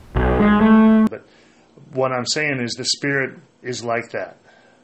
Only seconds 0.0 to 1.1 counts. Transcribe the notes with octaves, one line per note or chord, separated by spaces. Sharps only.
B1
G#3
A3